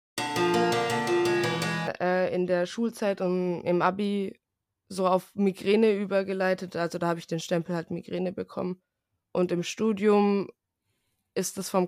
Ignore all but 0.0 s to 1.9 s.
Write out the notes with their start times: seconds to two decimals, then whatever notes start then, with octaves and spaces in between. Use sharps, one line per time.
0.18 D3
0.36 F3
0.54 A#3
0.72 D3
0.90 D3
1.07 F3
1.25 G#3
1.44 E3
1.62 G#3